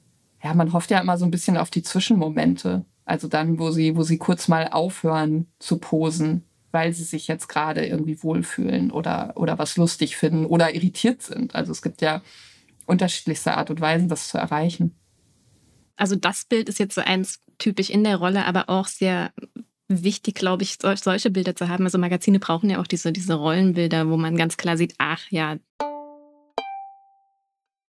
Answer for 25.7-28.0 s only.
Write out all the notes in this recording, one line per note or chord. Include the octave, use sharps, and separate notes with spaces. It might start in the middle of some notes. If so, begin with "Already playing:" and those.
D4
G5